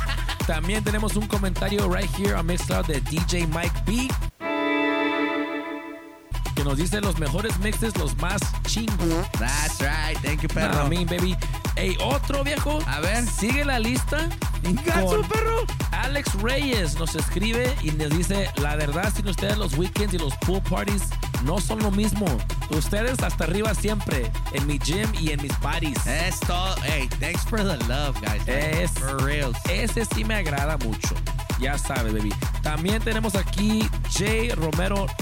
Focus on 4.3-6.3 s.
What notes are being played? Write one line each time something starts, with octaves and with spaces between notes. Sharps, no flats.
D4 E4 G#4 A4 A5